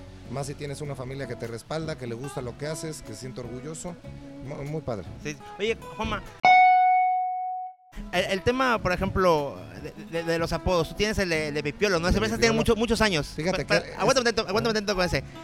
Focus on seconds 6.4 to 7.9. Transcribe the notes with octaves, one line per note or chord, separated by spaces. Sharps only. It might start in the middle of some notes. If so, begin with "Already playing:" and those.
F#5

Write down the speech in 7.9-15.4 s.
el, el tema, por ejemplo, de, de- de los apodos, tú tienes el de, de Pipiolo, ¿no? De ese tiene Pipiolo. mucho- muchos años. Fíjate Pa- que pa- es- Aguántame atento, aguántame con ese.